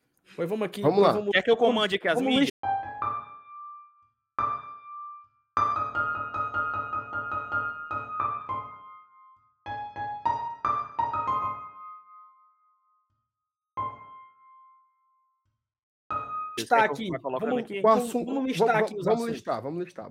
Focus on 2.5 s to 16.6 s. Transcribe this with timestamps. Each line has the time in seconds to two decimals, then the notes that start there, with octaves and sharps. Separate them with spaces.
2.63 G5
2.83 G#5
3.02 D6
4.39 D6
5.57 D6
5.76 D#6
5.95 F6
6.15 D#6
6.34 D#6
6.54 F6
6.74 D#6
6.93 D#6
7.13 F6
7.32 D#6
7.52 F6
7.91 D#6
8.20 D6
8.49 C6
9.66 G#5
9.96 G#5
10.25 A#5
10.65 D6
10.99 A#5
11.13 D#6
11.27 C6
11.42 C6
13.77 C6
16.11 D#6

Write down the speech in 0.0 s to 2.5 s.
Pois vamos aqui. Vamos lá. Quer que eu comande aqui as vamos mídias?